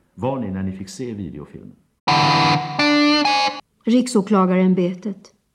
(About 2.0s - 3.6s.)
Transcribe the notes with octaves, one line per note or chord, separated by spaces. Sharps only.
D3 E3
D4
C5 G#5